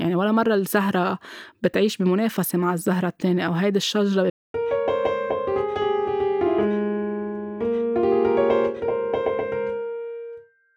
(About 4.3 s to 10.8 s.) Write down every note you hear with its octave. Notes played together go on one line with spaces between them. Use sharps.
A#4
C#5
C5
C5
C5
G4
G#4
G#4
G4
G4
G4
F4
E4
G#3
A#3
F4
G4
G#4
A#4
C#5
C5
A#4
C5
C5
C5
C5
A#4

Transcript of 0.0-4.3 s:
يعني ولا مرة الزهرة بتعيش بمنافسة مع الزهرة التانية أو هيدي الشجرة